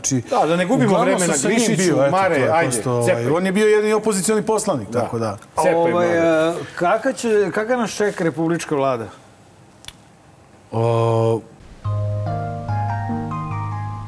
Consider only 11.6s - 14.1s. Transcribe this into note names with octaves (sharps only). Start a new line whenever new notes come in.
G#2 C5 D#5
D#3 A#3 D5 F5
G#2 F5 G#5
G5 A#5
D#3 A#3
C6 D#6
G#2 A#5 D6
G#5 C6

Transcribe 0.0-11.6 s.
Znači, Da, da ne gubimo uglavnom vreme sam na sa njim Glišiću, bio, eto, Mare, to je ajde, prosto, ovaj. On je bio jedini opozicioni poslanik, tako da. Cepaj Ovaj, e, kaka, će, kaka nas čeka republička vlada? O,